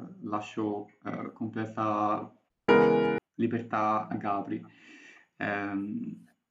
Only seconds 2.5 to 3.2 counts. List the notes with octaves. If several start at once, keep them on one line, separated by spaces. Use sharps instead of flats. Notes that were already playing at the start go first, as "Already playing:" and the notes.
C#3 E3 G#3 B3 A#4